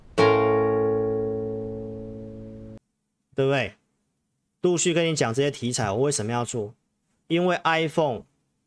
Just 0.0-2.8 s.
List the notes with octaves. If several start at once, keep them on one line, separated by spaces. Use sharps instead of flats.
A2 C#4 A#4 F5 C6